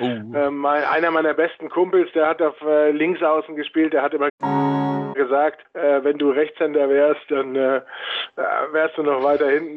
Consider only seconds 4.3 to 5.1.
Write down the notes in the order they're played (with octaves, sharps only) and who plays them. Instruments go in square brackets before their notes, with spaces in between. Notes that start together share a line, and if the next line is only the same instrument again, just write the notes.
[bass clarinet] D3 [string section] G#3 F#4 [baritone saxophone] C#4 [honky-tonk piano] A#5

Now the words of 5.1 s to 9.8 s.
gesagt, äh, wenn du Rechtshänder wärst, dann äh, wärst du noch weiter hinten.